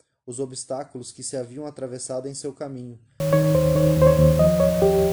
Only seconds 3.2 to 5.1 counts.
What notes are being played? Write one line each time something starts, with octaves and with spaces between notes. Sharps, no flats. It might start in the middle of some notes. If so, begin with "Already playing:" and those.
Already playing: D#3 C#5
D#3 C#5
D#2 C5
D#3 C#5
D#2
C5
C#5
D#2
F3 D#5
D#2 C#5
D#2 G4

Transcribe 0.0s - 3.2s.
os obstáculos que se haviam atravessado em seu caminho,